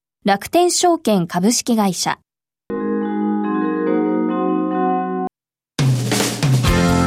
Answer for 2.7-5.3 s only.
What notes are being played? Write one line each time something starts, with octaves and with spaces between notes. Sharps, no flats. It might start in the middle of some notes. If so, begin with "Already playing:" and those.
Already playing: G#3 C4 D#4 F#4 A#4
G#4
G#3 D#4 F#4
F#3 C4 D#4 G#4
F#4
A#4
G#4
A#4
F#3 A#3 D#4 F#4 C5
F#3 C4 D#4 F#4
F#3 C4 F#4 F#5